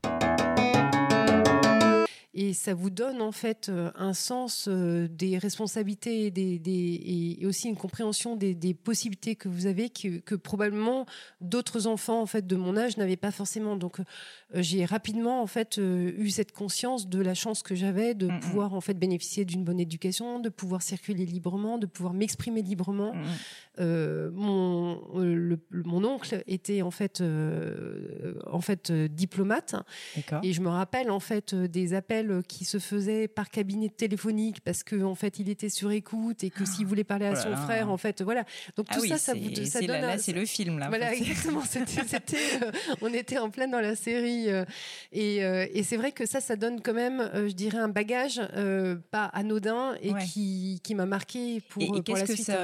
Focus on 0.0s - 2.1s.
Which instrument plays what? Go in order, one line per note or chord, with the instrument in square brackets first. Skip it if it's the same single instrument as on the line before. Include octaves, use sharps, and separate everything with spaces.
[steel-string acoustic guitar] E2
E2
E2
B3
C#3
C#3
A3
F#2
C#3
A3
E4